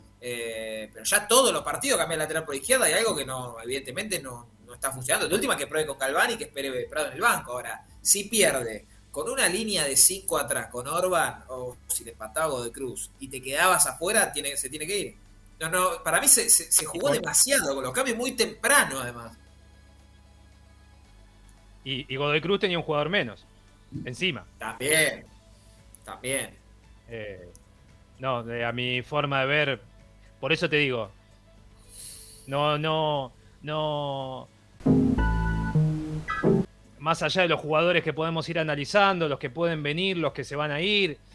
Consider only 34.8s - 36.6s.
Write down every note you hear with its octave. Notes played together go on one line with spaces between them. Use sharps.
F2 B2 D#3 G#3 A#3 C4
A1 A5 B5 F#6
D#3
D#6 E6 G6 G#6 B6
C#3 E3 F#3 G#3 A3 G4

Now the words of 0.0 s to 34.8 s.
eh, pero ya todos los partidos cambian lateral por izquierda y algo que no, evidentemente no, no está funcionando. La última que pruebe con Calvani que espere Prado en el banco. Ahora, si pierde con una línea de 5 atrás con Orban o si le empataba Godoy Cruz y te quedabas afuera, tiene, se tiene que ir. No, no, para mí se, se- se jugó demasiado con los cambios muy temprano además. Y, y Godoy Cruz tenía un jugador menos. Encima. También. También. Eh, no, de- a mi forma de ver, por eso te digo, no, no, no,